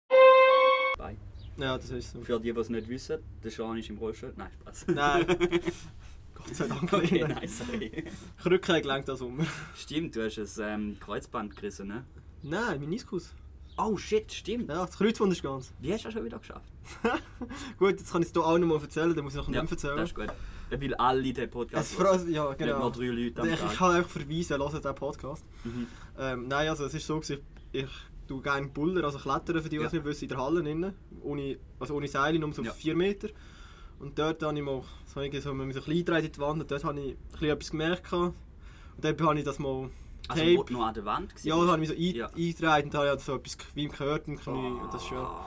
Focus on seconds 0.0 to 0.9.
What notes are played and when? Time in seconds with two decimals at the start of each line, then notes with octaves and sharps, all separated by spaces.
0.11 C5
0.52 C#6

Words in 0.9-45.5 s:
Bein. Ja, das ist so. Für die, die es nicht wissen, der Sean ist im Rollstuhl. Nein, Spaß. Nein. Gott sei Dank okay, nein, sorry. Krücke hat gelangt das Sommer. Stimmt, du hast ein ähm, Kreuzband gerissen, ne? Nein, Meniskus. Oh shit, stimmt. Ja, das Kreuzband ist ganz. Wie hast du das schon wieder geschafft? Gut, jetzt kann ich es hier auch noch mal erzählen, dann muss ich noch nicht mehr erzählen. das ist gut. Weil alle den Podcast Es freut- ja, Nicht genau. nur drei Leute am Ich, ich Tag. kann einfach verweisen, hört diesen Podcast. Mhm. Ähm, nein, also es ist so, ich, ich tue gerne Buller, also klettern für die, die Ja. nicht wissen, in der Halle innen, ohne, also ohne Seile, nur so Ja. 4 Meter. Und dort habe ich mal so, irgendwie so, man so ein bisschen in die Wand und dort habe ich ein bisschen etwas gemerkt. Und dort habe ich das mal Also, Tape- wo du noch an der Wand warst? Ja, da habe ich mich so Ja. ein, eingetragen und da habe ich halt so etwas wie im gehört im Knie. Und das ist schon.